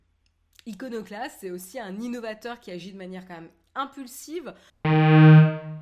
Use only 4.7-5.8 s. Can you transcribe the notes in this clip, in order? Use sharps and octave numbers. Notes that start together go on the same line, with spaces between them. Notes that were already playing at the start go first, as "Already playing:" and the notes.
D#3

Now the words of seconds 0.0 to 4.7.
iconoclaste, c'est aussi un innovateur qui agit de manière quand même impulsive